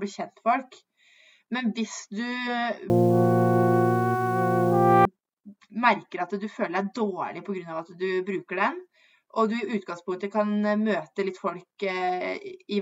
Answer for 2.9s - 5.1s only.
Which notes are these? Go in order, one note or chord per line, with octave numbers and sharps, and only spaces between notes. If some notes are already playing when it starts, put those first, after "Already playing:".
Already playing: A#2 F3
F#4
A#2 F3
G4